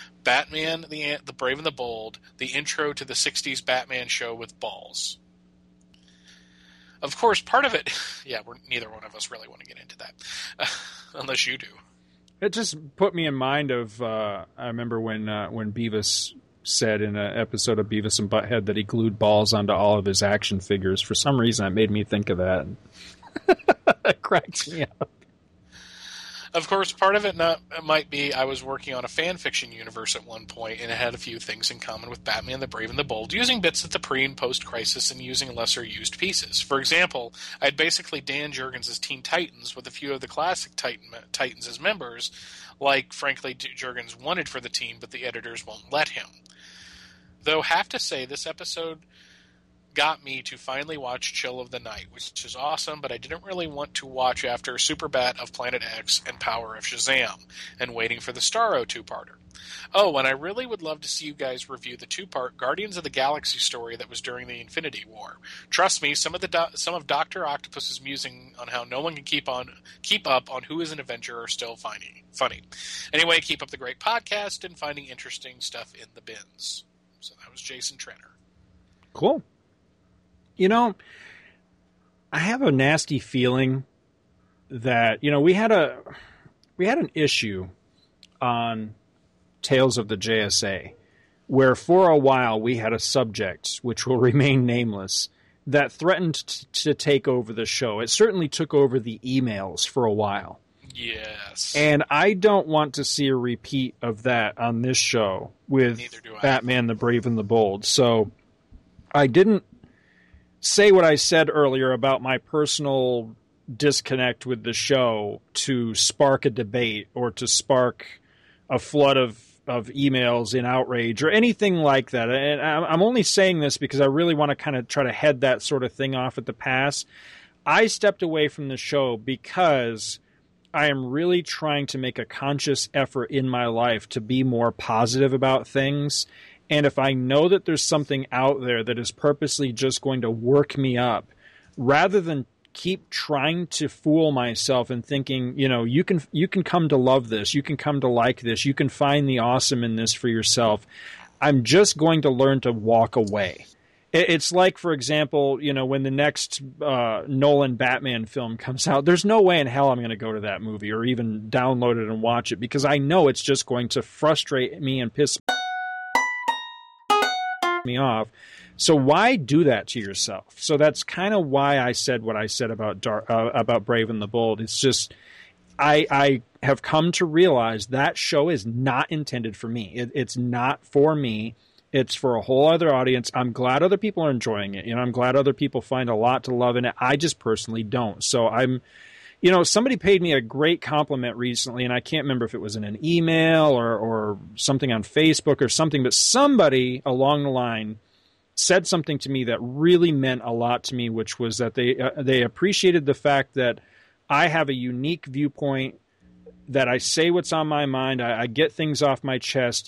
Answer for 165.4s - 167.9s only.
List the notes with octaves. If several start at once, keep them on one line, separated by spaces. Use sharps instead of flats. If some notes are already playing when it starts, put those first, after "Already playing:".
F#5
B5
A#5
G#4
F#5
F4